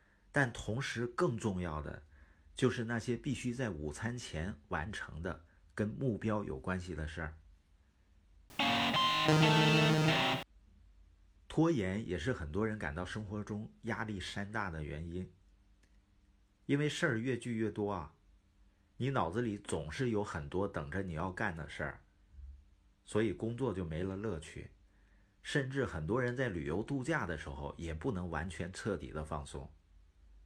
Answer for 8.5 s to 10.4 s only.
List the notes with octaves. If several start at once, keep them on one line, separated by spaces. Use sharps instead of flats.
A#3 C#4
D#3 C6
D#3
A3
C3 F#3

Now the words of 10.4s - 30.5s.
拖延也是很多人感到生活中压力山大的原因，因为事儿越聚越多啊，你脑子里总是有很多等着你要干的事儿，所以工作就没了乐趣，甚至很多人在旅游度假的时候也不能完全彻底的放松。